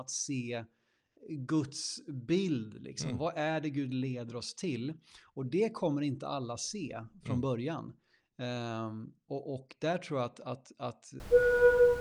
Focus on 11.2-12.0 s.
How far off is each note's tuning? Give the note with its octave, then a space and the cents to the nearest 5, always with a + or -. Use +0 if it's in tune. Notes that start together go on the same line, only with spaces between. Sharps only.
B4 -30